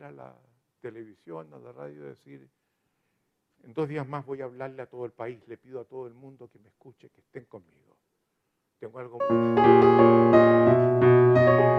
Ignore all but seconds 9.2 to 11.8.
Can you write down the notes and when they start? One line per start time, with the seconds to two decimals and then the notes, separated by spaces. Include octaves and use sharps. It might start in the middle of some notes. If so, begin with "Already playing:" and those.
Already playing: C#5
9.29 A#2
9.57 G#4
9.64 A#2 G4
9.82 G#4
9.99 A#2 C#5
10.33 A#2 D#5
10.67 B2 E5
11.01 B2
11.35 B2 D#5
11.47 C#5
11.58 G#4